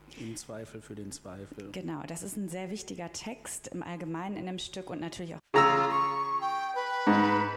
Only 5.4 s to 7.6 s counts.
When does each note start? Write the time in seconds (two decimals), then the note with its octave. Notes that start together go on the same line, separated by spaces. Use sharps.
5.54 C#3 F4 A#5 E6
5.91 C#6
6.41 G5
6.75 B4
7.07 G#2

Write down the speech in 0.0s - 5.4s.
im Zweifel für den Zweifel. Genau, das ist ein sehr wichtiger Text im Allgemeinen in dem Stück und natürlich auch